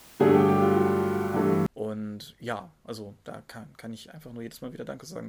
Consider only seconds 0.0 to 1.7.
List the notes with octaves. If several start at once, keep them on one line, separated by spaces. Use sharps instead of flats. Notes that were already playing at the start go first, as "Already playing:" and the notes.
G2 D3 F#3 A3 G#4
G4
G4
F4
F#4
G2 E3 A3